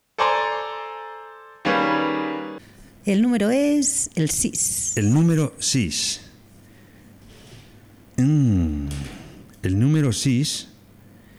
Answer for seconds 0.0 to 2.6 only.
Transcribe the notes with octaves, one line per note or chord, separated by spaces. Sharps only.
A4 C5 D5 G#5 A#5 C6
D#3 G3 A#3 C#4 G#4 B4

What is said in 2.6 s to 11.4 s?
El número és el 6. El número 6. Mm, el número 6